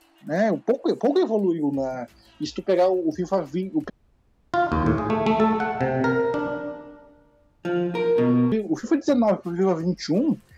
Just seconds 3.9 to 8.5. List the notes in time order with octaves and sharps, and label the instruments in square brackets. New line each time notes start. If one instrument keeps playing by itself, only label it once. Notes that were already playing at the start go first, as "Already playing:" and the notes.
[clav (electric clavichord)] F4
D#2
A2
G#4
A3
A3
A4
F#5
C3
A#4
D4
[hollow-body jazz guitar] F3
A#4
B2